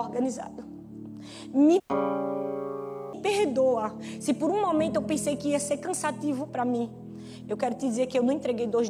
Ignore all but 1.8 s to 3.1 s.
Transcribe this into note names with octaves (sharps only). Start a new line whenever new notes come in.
C#3 G3